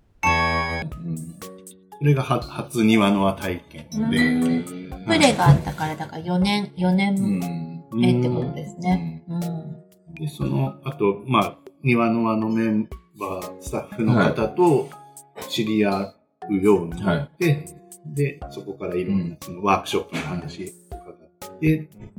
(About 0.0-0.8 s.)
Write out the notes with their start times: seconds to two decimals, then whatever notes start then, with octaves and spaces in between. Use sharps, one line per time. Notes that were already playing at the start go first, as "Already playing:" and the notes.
0.23 E2 G5 A5 C#6 G#6 C#7 E7